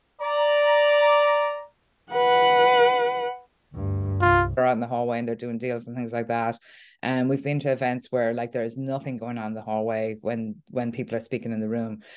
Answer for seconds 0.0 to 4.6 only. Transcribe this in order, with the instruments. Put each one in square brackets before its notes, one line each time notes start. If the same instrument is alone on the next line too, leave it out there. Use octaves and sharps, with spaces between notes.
[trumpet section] D5 A#5
[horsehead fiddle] B4 F#5
[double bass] D2 G2
[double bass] C2 [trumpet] F4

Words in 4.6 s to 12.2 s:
are out in the hallway and they're doing deals and things like that and we've been to events where like there is nothing going on in the hallway when when people are speaking in the room.